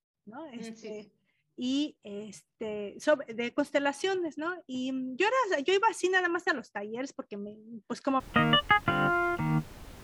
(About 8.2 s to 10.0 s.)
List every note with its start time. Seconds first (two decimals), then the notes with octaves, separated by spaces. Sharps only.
8.36 D#3 A#3 D#5
8.53 D5
8.71 G#4
8.88 D3 G3 C4 F4
9.39 D#3 A#3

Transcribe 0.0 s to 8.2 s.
¿no? Mm, este, y este, sobre, de constelaciones, ¿no? Y yo, era, yo iba así nada más a los talleres porque me, pues como